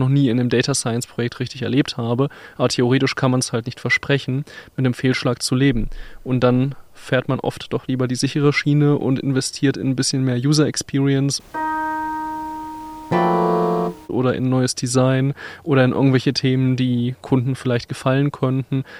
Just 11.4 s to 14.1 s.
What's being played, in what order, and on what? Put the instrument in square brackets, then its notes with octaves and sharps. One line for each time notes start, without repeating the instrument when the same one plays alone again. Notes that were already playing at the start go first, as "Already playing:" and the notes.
[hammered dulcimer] D#4 D#5
[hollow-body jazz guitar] F3 [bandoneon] F#3 A3 A#3 [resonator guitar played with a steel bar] A4 B4 G5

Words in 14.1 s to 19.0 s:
oder in neues Design oder in irgendwelche Themen, die Kunden vielleicht gefallen könnten,